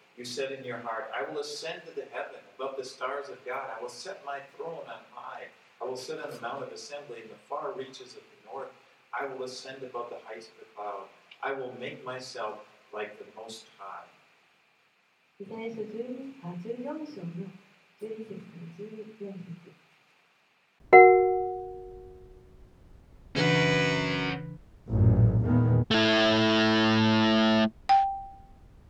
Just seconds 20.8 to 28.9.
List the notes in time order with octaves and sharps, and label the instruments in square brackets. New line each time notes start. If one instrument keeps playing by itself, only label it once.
[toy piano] F#4 A#4 F#5
[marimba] C#3 E3 D4 [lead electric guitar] C#4 F#4 [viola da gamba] B4
[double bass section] A1 F#2 A#2
E2 A#2 D#3 G#3 B3
[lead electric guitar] A3 E4
[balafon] G5